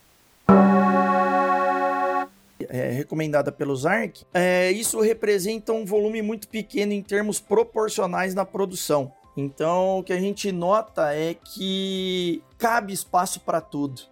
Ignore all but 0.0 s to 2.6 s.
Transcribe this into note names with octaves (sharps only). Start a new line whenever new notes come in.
G3 C#4 F#4